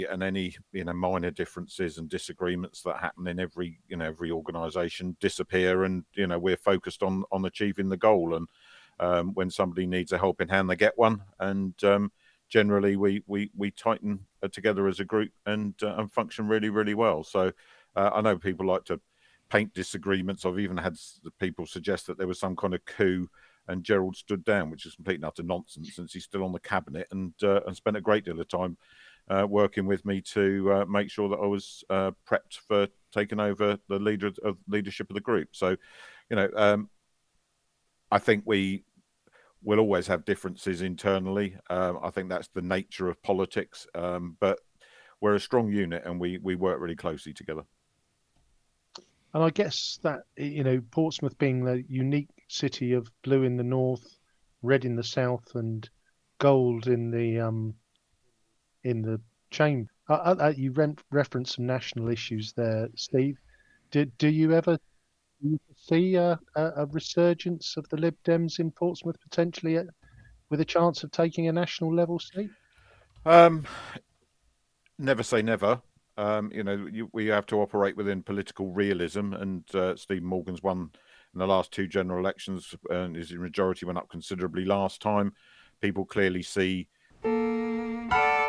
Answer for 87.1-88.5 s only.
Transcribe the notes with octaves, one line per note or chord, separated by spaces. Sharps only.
A#3 A4
A4 D5 F#5 B5 F6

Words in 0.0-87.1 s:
And any you know minor differences and disagreements that happen in every you know every organisation disappear, and you know we're focused on on achieving the goal and um, when somebody needs a helping hand, they get one, and um, generally we we we tighten uh, together as a group and uh, and function really really well. So uh, I know people like to paint disagreements. I've even had people suggest that there was some kind of coup and Gerald stood down, which is complete and utter nonsense since he's still on the cabinet and uh, and spent a great deal of time uh, working with me to uh, make sure that I was uh, prepped for taking over the leader of leadership of the group. So, you know, um, I think we will always have differences internally. Um, I think that's the nature of politics, um, but we're a strong unit and we we work really closely together. And I guess that you know Portsmouth being the unique city of blue in the north, red in the south, and gold in the um, in the chamber. Uh, uh, uh you re- referenced some national issues there, Steve. Did do you ever see a, a, resurgence of the Lib Dems in Portsmouth potentially at, with a chance of taking a national level seat? Um, never say never. Um, you know, you, we have to operate within political realism, and uh, Stephen Morgan's won in the last two general elections, and his majority went up considerably last time. People clearly see